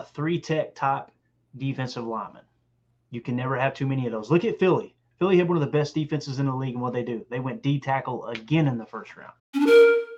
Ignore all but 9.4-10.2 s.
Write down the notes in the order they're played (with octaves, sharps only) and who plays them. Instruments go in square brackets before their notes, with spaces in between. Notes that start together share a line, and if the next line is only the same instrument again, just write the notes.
[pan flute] C#4
D4
A#4